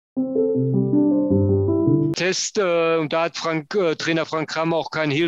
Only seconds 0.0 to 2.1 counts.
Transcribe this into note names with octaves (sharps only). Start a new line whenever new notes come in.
C4
A4
C3
G3
D4
C5
G2
G3
E4
D3